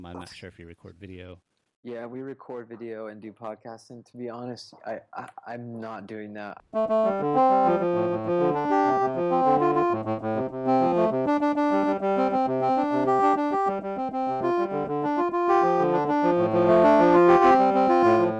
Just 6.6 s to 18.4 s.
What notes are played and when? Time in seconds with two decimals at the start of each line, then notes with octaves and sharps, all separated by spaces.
6.74 A3
6.89 A3
7.04 G3
7.20 D3
7.35 C4
7.50 G3
7.65 F3
7.80 F3
7.95 A2
8.10 A2
8.26 F3
8.40 D3
8.55 D4
8.70 G4
8.85 C3
9.00 C3
9.15 F3
9.31 C4
9.46 D3
9.61 F4
9.75 F4
9.91 A2
10.05 A2
10.21 A2
10.36 C3
10.51 C3
10.67 C4
10.80 F3
10.96 A3
11.11 C3
11.26 D4
11.41 D4
11.56 D4
11.71 G3
11.86 G3
12.01 G3
12.17 C4
12.32 C4
12.47 C3
12.61 C4
12.77 D4
12.92 C3
13.06 G4
13.22 D4
13.37 D4
13.51 G4
13.67 G3
13.82 G3
13.97 C4
14.12 C4
14.28 C3
14.43 F4
14.58 G3
14.72 D3
14.88 D3
15.03 D4
15.17 F4
15.32 F4
15.48 G4
15.62 F3
15.79 D3
15.92 D4
16.08 D4
16.23 F3
16.38 A2
16.53 F3
16.68 A3
16.83 D4
16.98 F3
17.13 F4
17.28 G4
17.44 C4
17.59 G3
17.74 C4
17.89 F4
18.03 A2
18.19 F3